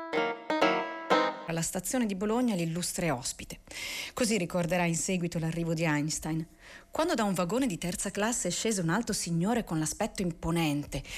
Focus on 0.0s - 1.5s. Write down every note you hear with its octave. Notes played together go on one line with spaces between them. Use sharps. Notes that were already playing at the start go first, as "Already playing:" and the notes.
Already playing: E4
D#3 F#3 A#3
D#4
D#3 F#3 A#3 E4
E3 G#3 C4 D#4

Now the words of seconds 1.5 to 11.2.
alla stazione di Bologna l'illustre ospite. Così ricorderà in seguito l'arrivo di Einstein. Quando da un vagone di terza classe scese un alto signore con l'aspetto imponente,